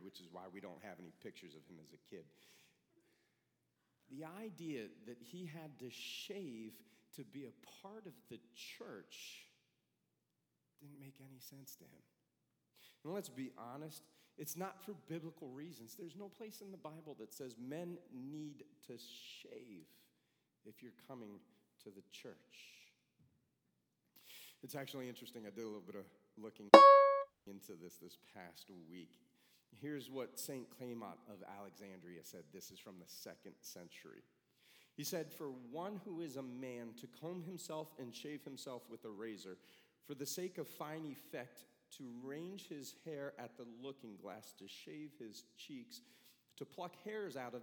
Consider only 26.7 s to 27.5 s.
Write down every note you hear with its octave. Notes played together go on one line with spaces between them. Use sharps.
C#5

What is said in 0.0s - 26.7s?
which is why we don't have any pictures of him as a kid. The idea that he had to shave to be a part of the church didn't make any sense to him. And let's be honest, it's not for biblical reasons. There's no place in the Bible that says men need to shave if you're coming to the church. It's actually interesting. I did a little bit of looking